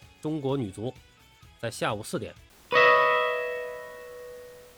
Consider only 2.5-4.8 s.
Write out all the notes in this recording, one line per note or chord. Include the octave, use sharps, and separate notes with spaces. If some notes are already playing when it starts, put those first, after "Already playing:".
B4 C#5 D#5 E5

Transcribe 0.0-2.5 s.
中国女足在下午四点